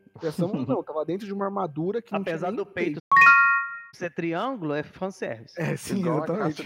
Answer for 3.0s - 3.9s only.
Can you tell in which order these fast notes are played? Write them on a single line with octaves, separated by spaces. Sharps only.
C#6 A#6 D#7 F6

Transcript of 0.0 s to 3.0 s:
E a Samus não, tava dentro de uma armadura que não tinha Apesar do peito